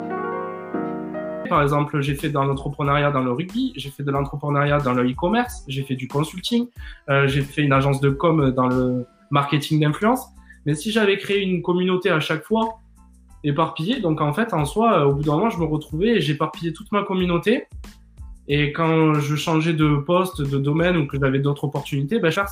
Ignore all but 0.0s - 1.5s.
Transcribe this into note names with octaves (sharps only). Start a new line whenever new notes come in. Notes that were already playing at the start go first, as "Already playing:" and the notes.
Already playing: G#2 F3 A#3
F#4
G#4
A#4
C5
D#2 D#3 F#3 A#3 D#4
D#5